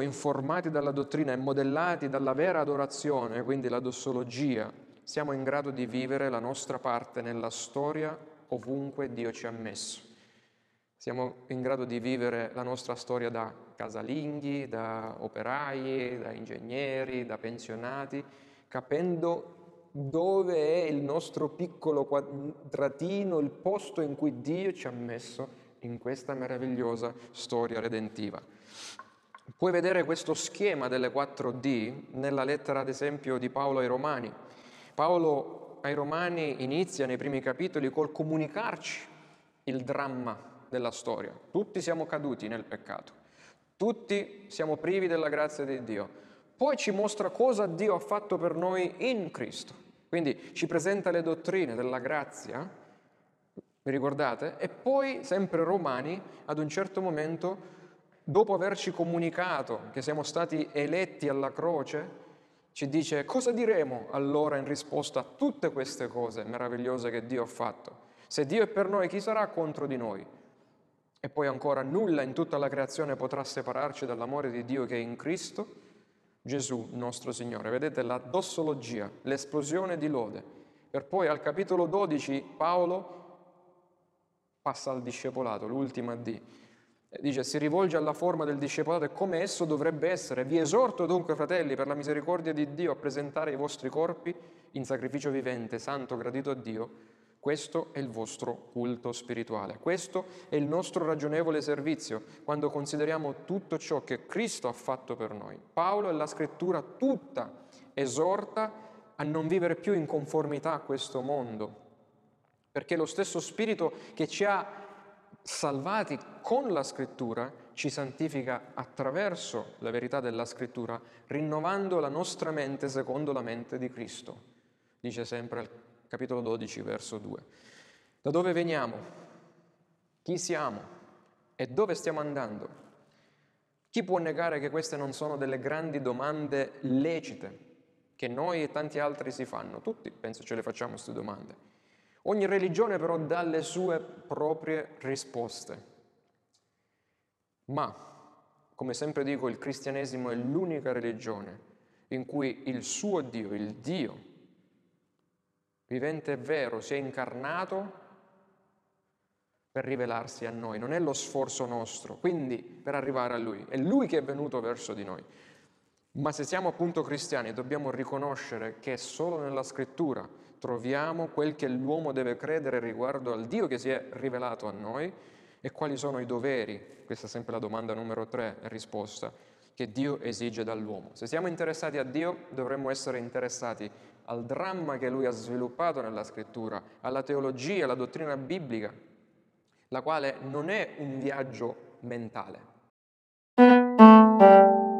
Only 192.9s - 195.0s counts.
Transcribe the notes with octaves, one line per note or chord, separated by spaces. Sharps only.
B3
A3
G3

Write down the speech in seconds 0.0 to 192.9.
informati dalla dottrina e modellati dalla vera adorazione, quindi la dossologia, siamo in grado di vivere la nostra parte nella storia ovunque Dio ci ha messo. Siamo in grado di vivere la nostra storia da casalinghi, da operai, da ingegneri, da pensionati, capendo dove è il nostro piccolo quadratino, il posto in cui Dio ci ha messo in questa meravigliosa storia redentiva. Puoi vedere questo schema delle 4D nella lettera, ad esempio, di Paolo ai Romani. Paolo ai Romani inizia nei primi capitoli col comunicarci il dramma della storia. Tutti siamo caduti nel peccato, tutti siamo privi della grazia di Dio. Poi ci mostra cosa Dio ha fatto per noi in Cristo. Quindi ci presenta le dottrine della grazia, vi ricordate? E poi, sempre Romani, ad un certo momento, dopo averci comunicato che siamo stati eletti alla croce, ci dice cosa diremo allora in risposta a tutte queste cose meravigliose che Dio ha fatto. Se Dio è per noi, chi sarà contro di noi? E poi ancora, nulla in tutta la creazione potrà separarci dall'amore di Dio che è in Cristo, Gesù nostro Signore. Vedete la dossologia, l'esplosione di lode. Per poi al capitolo 12 Paolo passa al discepolato, l'ultima D. Dice, si rivolge alla forma del discepolato e come esso dovrebbe essere. Vi esorto dunque, fratelli, per la misericordia di Dio, a presentare i vostri corpi in sacrificio vivente, santo, gradito a Dio. Questo è il vostro culto spirituale. Questo è il nostro ragionevole servizio quando consideriamo tutto ciò che Cristo ha fatto per noi. Paolo e la scrittura tutta esorta a non vivere più in conformità a questo mondo, perché lo stesso Spirito che ci ha salvati con la scrittura ci santifica attraverso la verità della scrittura, rinnovando la nostra mente secondo la mente di Cristo. Dice sempre capitolo 12, verso 2. Da dove veniamo? Chi siamo? E dove stiamo andando? Chi può negare che queste non sono delle grandi domande lecite che noi e tanti altri si fanno? Tutti penso ce le facciamo queste domande. Ogni religione però dà le sue proprie risposte. Ma, come sempre dico, il cristianesimo è l'unica religione in cui il suo Dio, il Dio vivente e vero, si è incarnato per rivelarsi a noi, non è lo sforzo nostro, quindi per arrivare a Lui, è Lui che è venuto verso di noi. Ma se siamo appunto cristiani dobbiamo riconoscere che solo nella scrittura troviamo quel che l'uomo deve credere riguardo al Dio che si è rivelato a noi e quali sono i doveri, questa è sempre la domanda numero tre risposta, che Dio esige dall'uomo. Se siamo interessati a Dio dovremmo essere interessati al dramma che Lui ha sviluppato nella scrittura, alla teologia, alla dottrina biblica, la quale non è un viaggio mentale,